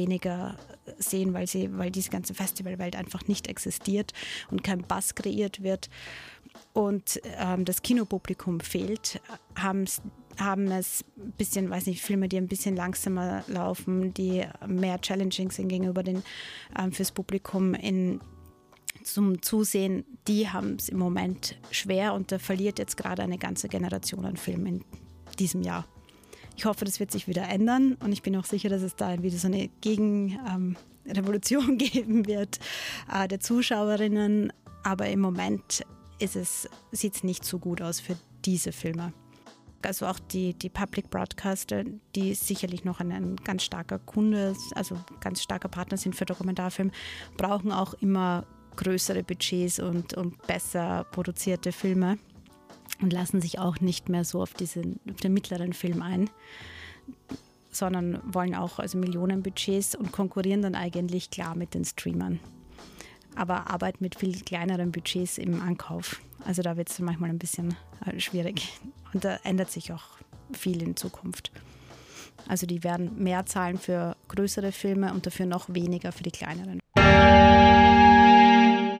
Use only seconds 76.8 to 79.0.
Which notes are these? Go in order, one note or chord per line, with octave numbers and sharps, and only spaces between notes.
F#1 D#2 G3 A#3 G#5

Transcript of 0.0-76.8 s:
weniger sehen, weil, sie, weil diese ganze Festivalwelt einfach nicht existiert und kein Bass kreiert wird. Und ähm, das Kinopublikum fehlt, haben es ein bisschen, weiß nicht, Filme, die ein bisschen langsamer laufen, die mehr challenging sind gegenüber den ähm, fürs Publikum in zum Zusehen, die haben es im Moment schwer und da verliert jetzt gerade eine ganze Generation an Filmen in diesem Jahr. Ich hoffe, das wird sich wieder ändern und ich bin auch sicher, dass es da wieder so eine Gegenrevolution ähm, geben wird äh, der Zuschauerinnen. Aber im Moment sieht es nicht so gut aus für diese Filme. also auch die, die Public Broadcaster, die sicherlich noch ein, ein ganz starker Kunde, also ganz starker Partner sind für Dokumentarfilm, brauchen auch immer größere Budgets und, und besser produzierte Filme und lassen sich auch nicht mehr so auf, diesen, auf den mittleren Film ein, sondern wollen auch also Millionenbudgets und konkurrieren dann eigentlich klar mit den Streamern. Aber arbeiten mit viel kleineren Budgets im Ankauf. Also da wird es manchmal ein bisschen äh, schwierig. Und da ändert sich auch viel in Zukunft. Also die werden mehr zahlen für größere Filme und dafür noch weniger für die kleineren